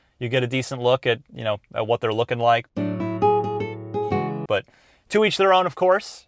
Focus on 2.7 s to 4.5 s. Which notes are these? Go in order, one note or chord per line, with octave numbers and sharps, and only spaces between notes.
A2 F#3 A3 D4
E4
G#4
G#4
A4
G#4
C#3 E3 G#3 F#4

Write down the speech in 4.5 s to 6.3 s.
But to each their own, of course.